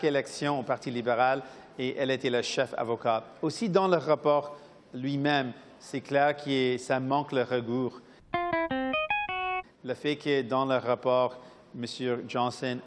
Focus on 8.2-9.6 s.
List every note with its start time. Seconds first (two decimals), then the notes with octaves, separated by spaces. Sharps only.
8.34 F4
8.53 E4
8.71 C4
8.93 D#5
9.10 G#5
9.29 F#4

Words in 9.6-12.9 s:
Le fait que dans le rapport, M. Johnson